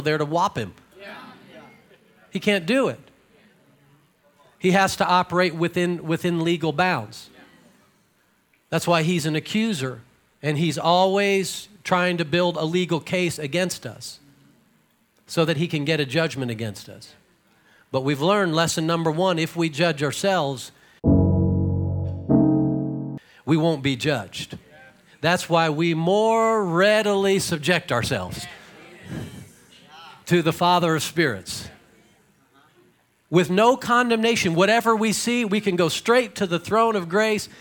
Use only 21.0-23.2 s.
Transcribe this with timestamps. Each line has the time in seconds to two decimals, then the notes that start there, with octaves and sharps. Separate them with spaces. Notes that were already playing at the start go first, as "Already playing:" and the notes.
21.04 F#1 F#2 C#3 E3
22.28 C#3 F#3 A3 C4 D#4